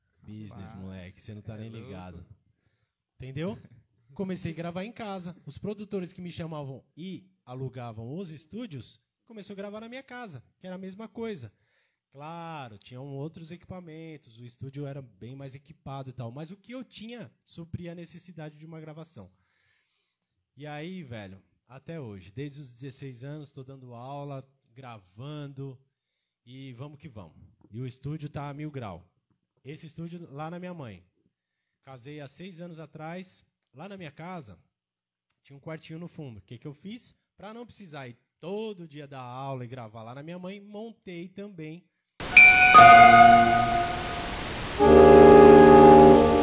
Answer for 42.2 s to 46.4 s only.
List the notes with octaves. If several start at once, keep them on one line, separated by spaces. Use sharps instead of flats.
F#5 D7 D#7
A#2 F5 D#6
D#2 D4 G#4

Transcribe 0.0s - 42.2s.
Business, Rapaz, moleque, você não tá é nem louco. ligado. Entendeu? Comecei a gravar em casa. Os produtores que me chamavam e alugavam os estúdios, começou a gravar na minha casa, que era a mesma coisa. Claro, tinham outros equipamentos, o estúdio era bem mais equipado e tal, mas o que eu tinha supria a necessidade de uma gravação. E aí, velho, até hoje, desde os 16 anos, estou dando aula, gravando e vamos que vamos. E o estúdio tá a mil grau. Esse estúdio lá na minha mãe. Casei há seis anos atrás, lá na minha casa, tinha um quartinho no fundo. O que, que eu fiz? Para não precisar ir todo dia dar aula e gravar lá na minha mãe, montei também